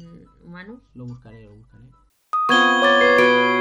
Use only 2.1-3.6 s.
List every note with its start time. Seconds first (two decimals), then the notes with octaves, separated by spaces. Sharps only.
2.33 D#6
2.49 B3 C4 F4 C#6 G#6 G7
2.82 C#5 D6 A6
3.01 B4 C7
3.18 B2 B4 C#5 D7